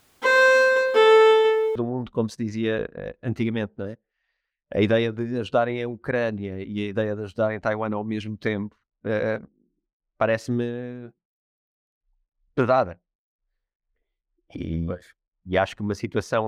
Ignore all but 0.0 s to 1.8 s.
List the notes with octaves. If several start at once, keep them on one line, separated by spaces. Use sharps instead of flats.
C5
A4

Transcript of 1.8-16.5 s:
do mundo, como se dizia eh, antigamente, não é? A ideia de ajudarem a Ucrânia e a ideia de ajudarem Taiwan ao mesmo tempo uh, parece-me pesada. E, e acho que uma situação